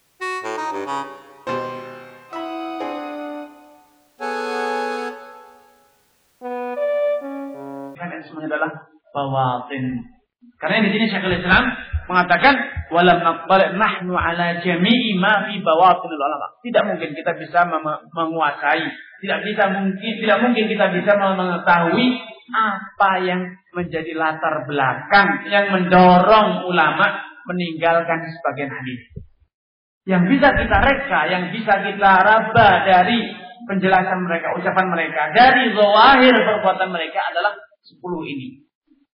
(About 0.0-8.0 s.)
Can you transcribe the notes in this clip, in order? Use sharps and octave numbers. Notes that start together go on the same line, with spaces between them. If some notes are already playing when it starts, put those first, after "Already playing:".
F#4
A2
D#4
G2
C#3
G#1 B2 G4 C5
E4 E5 F#5 B5 D#6
C4 D4 G#4
B3 G#4 A4 C#5 F#5 G#5
B3
D5
C#4
C#3